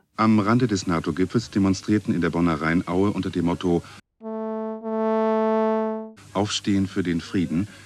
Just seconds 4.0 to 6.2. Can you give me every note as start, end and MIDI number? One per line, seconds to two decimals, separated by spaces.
4.23 4.77 57
4.83 6.13 57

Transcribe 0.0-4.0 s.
Am Rande des NATO-Gipfels demonstrierten in der Bonner Rheinaue unter dem Motto